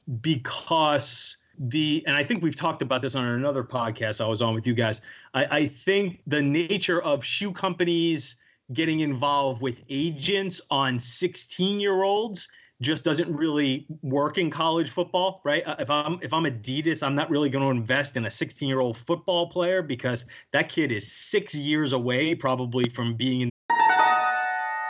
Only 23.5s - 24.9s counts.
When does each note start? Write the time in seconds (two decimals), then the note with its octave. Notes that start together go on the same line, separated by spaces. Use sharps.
23.70 A#5
23.79 A5
23.89 F#5
23.99 D#5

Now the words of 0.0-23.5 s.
because the and I think we've talked about this on another podcast I was on with you guys. I, I think the nature of shoe companies getting involved with agents on 16 year olds just doesn't really work in college football, right? Uh, if I'm if I'm Adidas, I'm not really going to invest in a 16 year old football player because that kid is six years away probably from being in